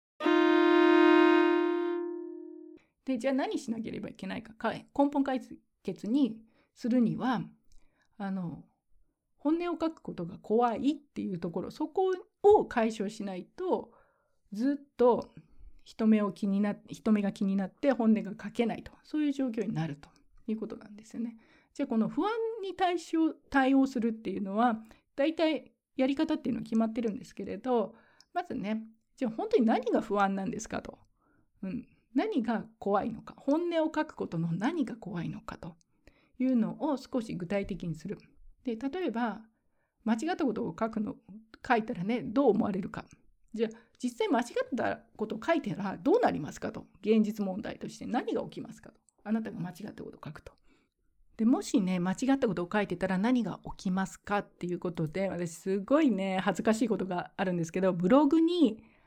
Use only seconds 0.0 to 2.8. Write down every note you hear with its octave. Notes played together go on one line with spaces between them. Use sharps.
D#4 F4